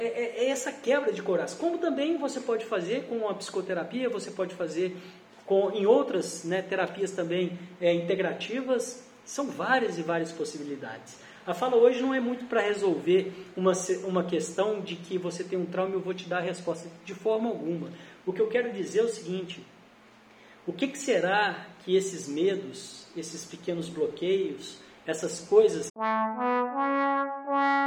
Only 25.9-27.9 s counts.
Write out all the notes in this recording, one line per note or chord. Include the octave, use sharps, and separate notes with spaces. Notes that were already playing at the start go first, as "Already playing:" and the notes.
A3
B3
C#4
C#4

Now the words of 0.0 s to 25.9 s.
É, é, é, essa quebra de coração. Como também você pode fazer com a psicoterapia, você pode fazer com, em outras né, terapias também é, integrativas. São várias e várias possibilidades. A fala hoje não é muito para resolver uma, uma questão de que você tem um trauma e eu vou te dar a resposta de forma alguma. O que eu quero dizer é o seguinte: o que, que será que esses medos, esses pequenos bloqueios, essas coisas